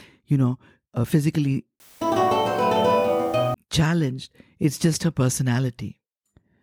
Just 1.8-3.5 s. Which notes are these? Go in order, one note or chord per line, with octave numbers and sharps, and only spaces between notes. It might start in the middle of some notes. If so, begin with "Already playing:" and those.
A3 E4
G4
G2 F#4
C4 A4
F#3 C5
A3 B4
G2 A4
B4
G3
E2
C4
B2 D#5